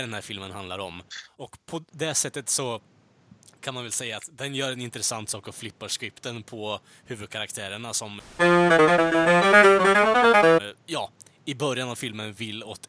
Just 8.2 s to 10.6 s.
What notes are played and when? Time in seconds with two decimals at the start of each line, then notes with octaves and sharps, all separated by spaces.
8.40 F3
8.68 E3
8.78 D#3
8.88 F3
8.98 E3
9.12 E3
9.27 F3
9.41 G3
9.53 G#3
9.63 G3
9.79 F#3
9.85 G3
9.94 G#3
10.04 A3
10.14 B3
10.23 A#3
10.33 G#3
10.42 E3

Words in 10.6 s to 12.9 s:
eh, ja, i början av filmen vill åt